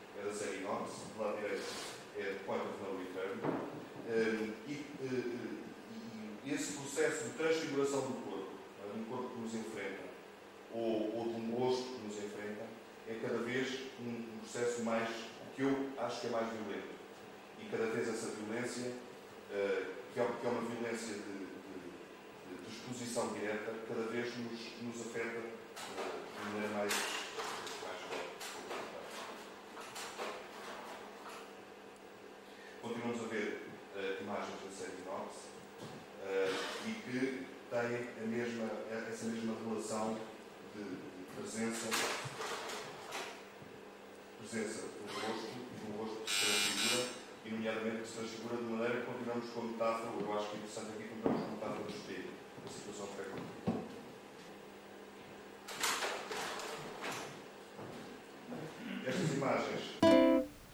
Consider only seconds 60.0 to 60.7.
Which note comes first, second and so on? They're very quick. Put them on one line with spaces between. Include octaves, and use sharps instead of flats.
E4 D4 C4